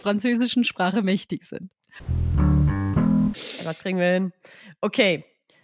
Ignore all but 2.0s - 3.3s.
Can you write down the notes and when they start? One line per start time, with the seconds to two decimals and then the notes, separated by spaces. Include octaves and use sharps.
2.08 E1
2.37 D2 D3 F#3
2.67 G2
2.96 E3 G#3 B3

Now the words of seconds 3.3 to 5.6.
Was kriegen wir hin? Okay,